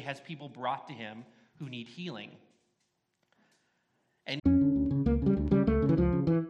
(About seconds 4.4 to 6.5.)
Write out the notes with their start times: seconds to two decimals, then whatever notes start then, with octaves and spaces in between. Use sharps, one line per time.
4.45 F2 C#4
4.61 D3
4.76 D2
4.91 C#3
5.06 C#2 A#3
5.22 C#3 G3
5.37 D2
5.51 C#3 G3
5.67 C#2 A3
5.82 C#3
5.89 E3
5.97 C#2 F3
6.13 C#3
6.27 E3